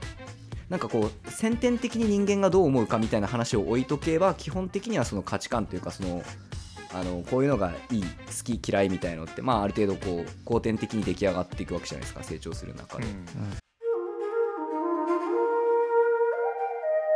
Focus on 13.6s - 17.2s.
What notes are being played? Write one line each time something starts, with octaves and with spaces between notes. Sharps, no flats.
A#4
F4
G#4
G#4
A#4
G#4
D#4
D#4
F4
D#4
F4
F4
G#4
A#4
F5
G5
G5
F5
D#5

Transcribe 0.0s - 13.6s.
なんかこう先天的に人間がどう思うかみたいな話を置いとけば基本的にはその価値観というかそのあのこういうのがいい好き嫌いみたいのって、まあ、ある程度こう後天的に出来上がっていくわけじゃないですか成長する中で、